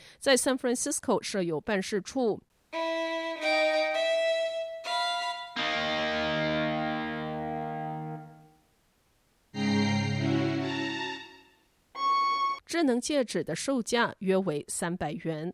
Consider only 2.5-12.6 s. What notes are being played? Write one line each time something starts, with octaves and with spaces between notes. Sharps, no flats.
E4
D#4 G5
E5
F5 B5
D#3 A#3
G#2 C#3 G5 A#5 C7
C#4 E4 F#4
A5 A#5
C#6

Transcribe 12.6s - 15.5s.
智能戒指的售价约为三百元。